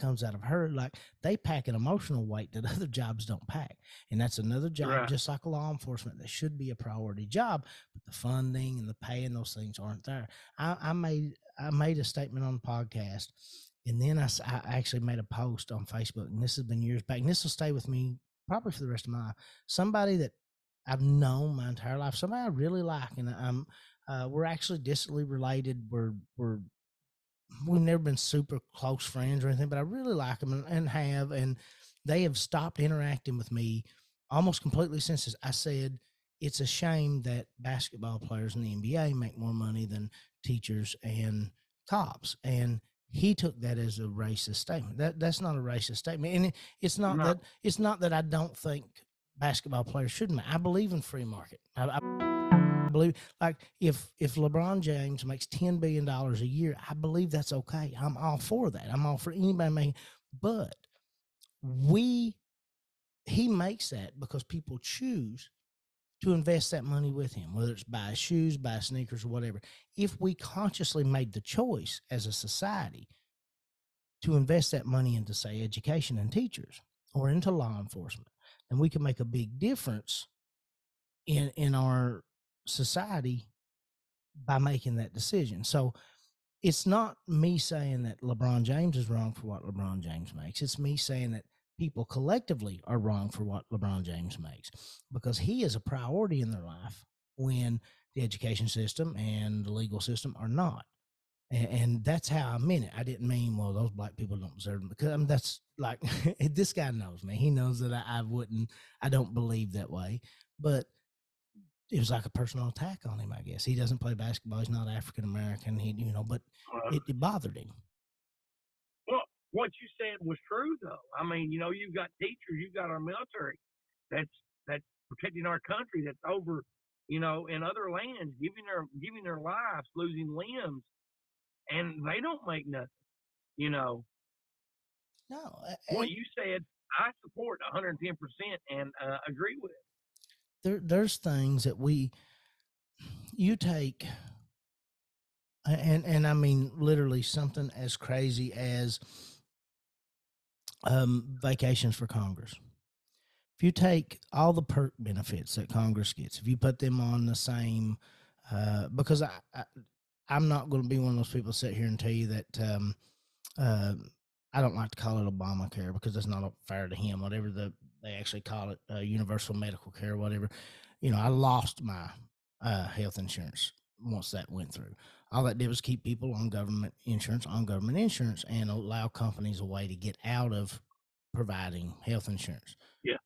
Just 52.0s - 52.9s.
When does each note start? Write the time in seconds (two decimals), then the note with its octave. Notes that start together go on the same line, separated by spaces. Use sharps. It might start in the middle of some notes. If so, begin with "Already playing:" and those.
Already playing: F#3 B3
52.20 E4
52.51 D3 F3